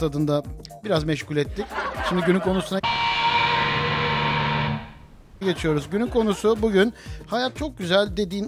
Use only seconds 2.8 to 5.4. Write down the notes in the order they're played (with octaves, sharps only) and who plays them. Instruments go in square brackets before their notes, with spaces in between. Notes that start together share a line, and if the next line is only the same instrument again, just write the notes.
[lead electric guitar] D2 A#4